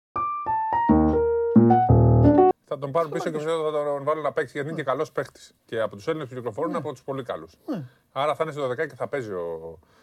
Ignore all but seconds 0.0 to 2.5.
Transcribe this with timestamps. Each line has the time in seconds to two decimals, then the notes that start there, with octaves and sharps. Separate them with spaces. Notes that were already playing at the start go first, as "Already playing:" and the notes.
0.16 D6
0.46 A5
0.73 A#5
0.89 D#2
1.13 A#4
1.56 A#2
1.70 F#5
1.89 D#1
2.24 D4
2.38 F#4